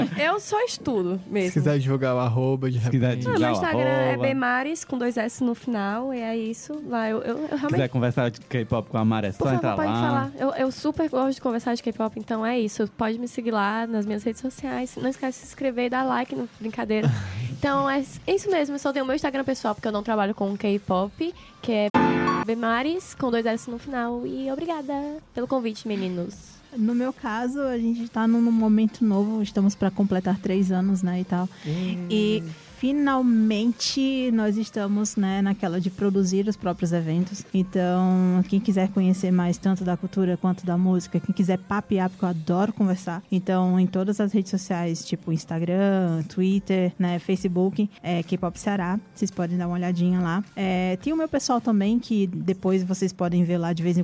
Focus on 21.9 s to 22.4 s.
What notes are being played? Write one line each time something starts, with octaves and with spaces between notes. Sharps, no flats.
F1 E2 D3 F3 A5
C#6